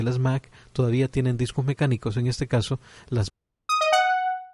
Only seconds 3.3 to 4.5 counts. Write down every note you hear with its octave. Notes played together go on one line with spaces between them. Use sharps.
D#6
D#5
F#5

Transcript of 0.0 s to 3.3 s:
las Mac todavía tienen discos mecánicos. En este caso, las